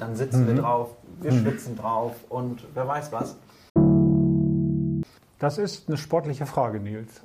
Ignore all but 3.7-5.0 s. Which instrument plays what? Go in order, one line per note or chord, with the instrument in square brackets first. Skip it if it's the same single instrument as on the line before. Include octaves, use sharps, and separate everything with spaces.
[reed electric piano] E2 D3 F#3 A3 E4